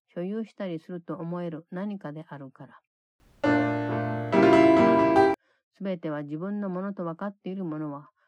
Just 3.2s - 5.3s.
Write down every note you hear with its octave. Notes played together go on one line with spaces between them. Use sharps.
A#2 A3 D4
A#2 A3
C#3 G3 A#3 E4
F4
E4
C#3 G3 A#3 E4
E4
G4